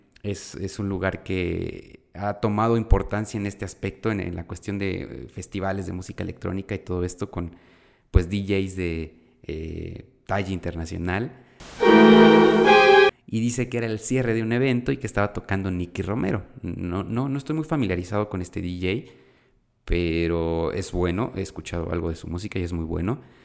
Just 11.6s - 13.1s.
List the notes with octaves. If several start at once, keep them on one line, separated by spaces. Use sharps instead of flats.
E3 G#3 A3 F#4 A#4 G5
G4 G#4 C5 G5 G#5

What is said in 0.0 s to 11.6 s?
es, es un lugar que ha tomado importancia en este aspecto, en, la cuestión de eh, festivales de música electrónica y todo esto con pues DJs de eh, talla internacional.